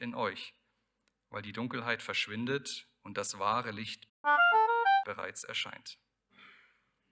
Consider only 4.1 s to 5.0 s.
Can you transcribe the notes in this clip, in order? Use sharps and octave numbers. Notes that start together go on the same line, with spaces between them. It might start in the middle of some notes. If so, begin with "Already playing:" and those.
D4
F5
A4
A#4
G5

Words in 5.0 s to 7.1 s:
bereits erscheint.